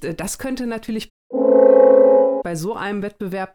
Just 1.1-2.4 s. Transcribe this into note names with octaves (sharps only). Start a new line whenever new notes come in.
A3 C4 C#4 G#4 B4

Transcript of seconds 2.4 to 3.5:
bei so einem Wettbewerb,